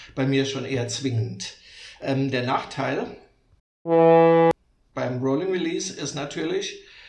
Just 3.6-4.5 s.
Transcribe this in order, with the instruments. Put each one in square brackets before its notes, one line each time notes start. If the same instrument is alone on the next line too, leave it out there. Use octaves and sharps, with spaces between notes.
[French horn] E3